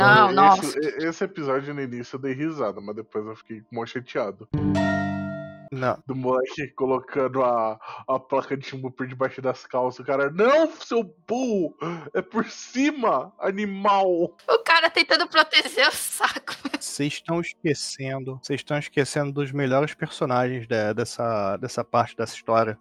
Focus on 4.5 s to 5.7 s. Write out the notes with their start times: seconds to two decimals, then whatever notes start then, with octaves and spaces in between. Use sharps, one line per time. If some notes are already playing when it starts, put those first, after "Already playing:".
4.54 G2 D3
4.75 E5 F5 A#5